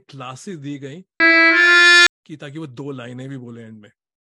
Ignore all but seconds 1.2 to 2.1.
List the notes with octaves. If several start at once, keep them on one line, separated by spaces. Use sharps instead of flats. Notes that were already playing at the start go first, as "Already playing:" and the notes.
Already playing: E4
F4